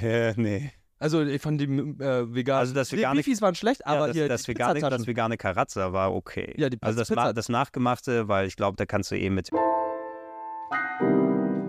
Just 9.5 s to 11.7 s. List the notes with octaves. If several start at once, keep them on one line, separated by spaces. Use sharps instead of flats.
E4 A4 C5 E5 A5
F#5 D#6 F#6 G6 A#6 C7
C3 D#3 E3 G3 B3 A#4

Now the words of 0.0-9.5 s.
Nee. Also ich fand die äh, vegan. Also das die vegane- Beefies waren schlecht, aber ja, das, das, die vegane, das vegane Karazza war okay. Ja, die also das, Pizza- das Nachgemachte, weil ich glaube, da kannst du eh mit